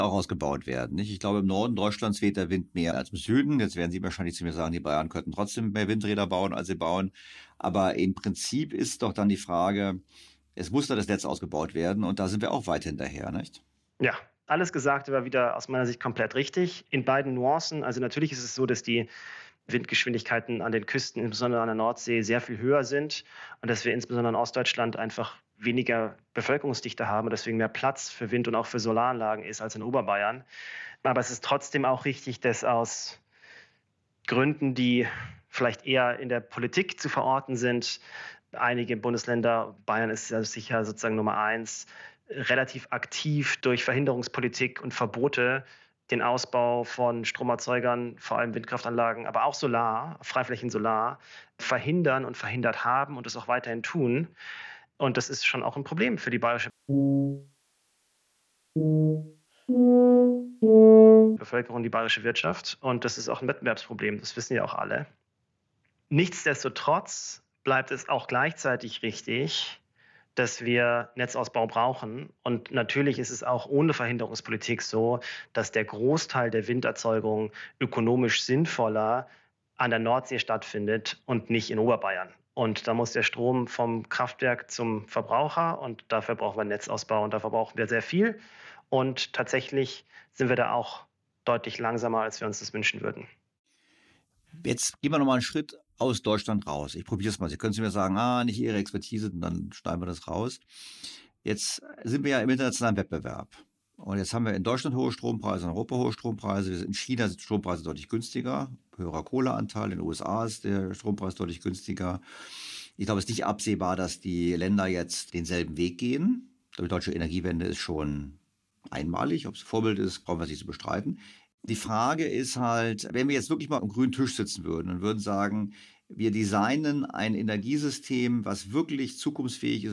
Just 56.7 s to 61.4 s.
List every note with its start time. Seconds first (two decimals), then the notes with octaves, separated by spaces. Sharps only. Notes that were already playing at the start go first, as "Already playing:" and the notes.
56.89 C#3
58.76 D#3
59.70 B3
60.63 A3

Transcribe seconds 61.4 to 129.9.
Bevölkerung, die bayerische Wirtschaft. Und das ist auch ein Wettbewerbsproblem, das wissen ja auch alle. Nichtsdestotrotz bleibt es auch gleichzeitig richtig, dass wir Netzausbau brauchen. Und natürlich ist es auch ohne Verhinderungspolitik so, dass der Großteil der Winderzeugung ökonomisch sinnvoller an der Nordsee stattfindet und nicht in Oberbayern. Und da muss der Strom vom Kraftwerk zum Verbraucher und dafür brauchen wir Netzausbau und dafür brauchen wir sehr viel. Und tatsächlich sind wir da auch deutlich langsamer, als wir uns das wünschen würden. Jetzt gehen wir nochmal einen Schritt aus Deutschland raus. Ich probiere es mal. Sie können zu mir sagen, ah, nicht Ihre Expertise, dann schneiden wir das raus. Jetzt sind wir ja im internationalen Wettbewerb. Und jetzt haben wir in Deutschland hohe Strompreise, in Europa hohe Strompreise. In China sind Strompreise deutlich günstiger, höherer Kohleanteil. In den USA ist der Strompreis deutlich günstiger. Ich glaube, es ist nicht absehbar, dass die Länder jetzt denselben Weg gehen. Die deutsche Energiewende ist schon einmalig. Ob es Vorbild ist, brauchen wir nicht zu bestreiten. Die Frage ist halt, wenn wir jetzt wirklich mal am grünen Tisch sitzen würden und würden sagen, wir designen ein Energiesystem, was wirklich zukunftsfähig ist